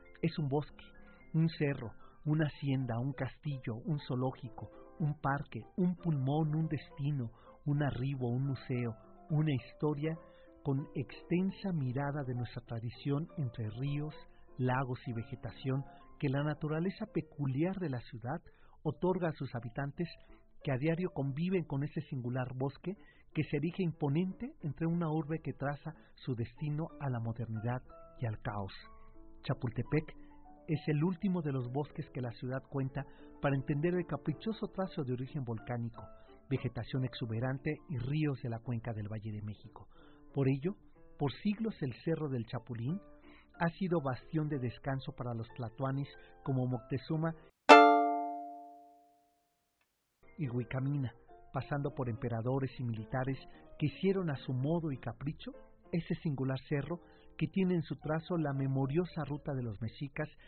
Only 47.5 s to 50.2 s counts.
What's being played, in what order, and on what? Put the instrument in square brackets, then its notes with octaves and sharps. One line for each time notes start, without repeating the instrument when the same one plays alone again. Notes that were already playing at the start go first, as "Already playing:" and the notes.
[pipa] D4 A4 F5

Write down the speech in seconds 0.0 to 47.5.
es un bosque, un cerro, una hacienda, un castillo, un zoológico, un parque, un pulmón, un destino, un arribo, un museo, una historia con extensa mirada de nuestra tradición entre ríos, lagos y vegetación que la naturaleza peculiar de la ciudad otorga a sus habitantes que a diario conviven con ese singular bosque que se erige imponente entre una urbe que traza su destino a la modernidad y al caos. Chapultepec es el último de los bosques que la ciudad cuenta para entender el caprichoso trazo de origen volcánico, vegetación exuberante y ríos de la cuenca del Valle de México, por ello, por siglos el Cerro del Chapulín ha sido bastión de descanso para los tlatoanis como Moctezuma